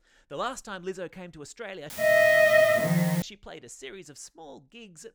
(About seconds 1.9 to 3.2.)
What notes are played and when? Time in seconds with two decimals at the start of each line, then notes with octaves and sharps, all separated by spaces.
2.00 D#5 E5
2.80 D#3 F3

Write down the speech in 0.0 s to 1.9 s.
The last time Lizzo came to Australia,